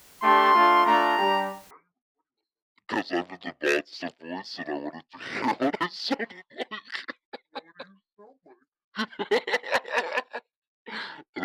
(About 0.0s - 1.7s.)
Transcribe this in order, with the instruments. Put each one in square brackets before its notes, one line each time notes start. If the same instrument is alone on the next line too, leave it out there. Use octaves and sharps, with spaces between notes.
[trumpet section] A3 D4 G4 C6
A3 D4 F4
A3 D4 F4 A#5
G3 D4 G4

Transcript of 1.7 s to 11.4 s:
because I'm in the monster voice and I wanted to hear what I sounded like. and